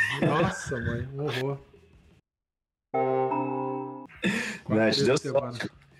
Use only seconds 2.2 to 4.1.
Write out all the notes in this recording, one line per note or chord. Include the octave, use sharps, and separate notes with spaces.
C3 A#4 E5 G5
C3 D4 A#5 B5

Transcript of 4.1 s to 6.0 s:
Não, te deu sorte.